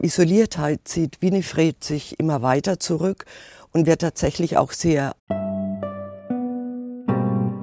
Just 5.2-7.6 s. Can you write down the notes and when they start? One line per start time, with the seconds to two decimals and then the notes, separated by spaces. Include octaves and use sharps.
5.30 G2 E5
5.83 D5
6.30 B3
7.08 G#2 B2 G3 A#3 C4